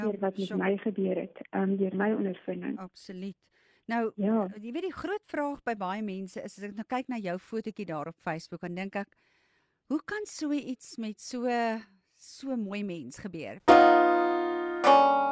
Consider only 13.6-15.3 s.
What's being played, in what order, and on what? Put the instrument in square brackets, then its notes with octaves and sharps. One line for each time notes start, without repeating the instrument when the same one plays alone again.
[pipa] B2 F#3 B3 [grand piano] D#4 F4
[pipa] D3 G3 A#3 C#4